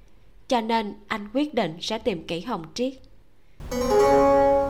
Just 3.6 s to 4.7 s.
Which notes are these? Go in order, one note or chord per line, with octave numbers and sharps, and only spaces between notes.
B3
C4
G#3
C#4